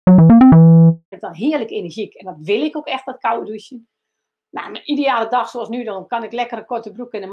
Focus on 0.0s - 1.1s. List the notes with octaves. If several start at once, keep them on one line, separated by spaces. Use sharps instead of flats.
F#3
E3
A#3
C4
E3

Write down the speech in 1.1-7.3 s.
ik dan heerlijk energiek. En dat wil ik ook echt, dat koude douchen. Nou, een ideale dag zoals nu, dan kan ik lekker een korte broek en een